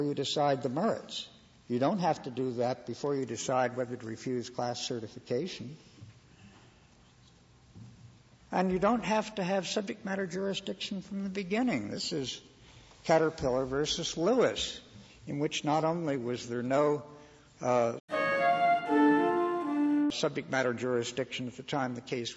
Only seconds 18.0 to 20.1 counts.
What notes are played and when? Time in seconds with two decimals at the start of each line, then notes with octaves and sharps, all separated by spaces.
18.10 C#5 D#5
18.42 F5
18.87 D4 A4
19.21 F4
19.66 D4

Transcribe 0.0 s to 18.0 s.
you decide the merits. You don't have to do that before you decide whether to refuse class certification. And you don't have to have subject matter jurisdiction from the beginning. This is Caterpillar versus Lewis, in which not only was there no uh,